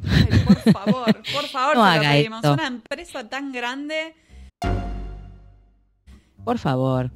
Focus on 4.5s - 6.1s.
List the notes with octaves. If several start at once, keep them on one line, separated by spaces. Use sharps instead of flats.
G1 F#2 F5